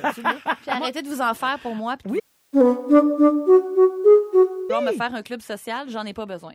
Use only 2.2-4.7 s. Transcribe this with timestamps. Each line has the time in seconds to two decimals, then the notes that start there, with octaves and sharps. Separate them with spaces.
2.53 C#4
2.61 B3
2.89 D4
3.18 D4
3.47 F#4
3.75 F#4
4.04 G#4
4.33 F#4